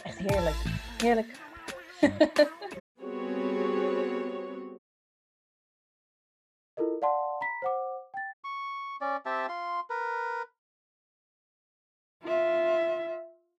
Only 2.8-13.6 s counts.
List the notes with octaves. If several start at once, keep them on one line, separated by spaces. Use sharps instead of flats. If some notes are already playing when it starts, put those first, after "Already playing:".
G3 B3 C4 F#4 G#4 C#5
E4 F4 A4 A#4 D#5
D5 F5 F#5 A5 C6
A#5 B5 B6
C5 F#5 D6
G5 A6
C#6
C#4 D5
C4 G4 E5 A5
F4 C6
A#4 B4
F4 E5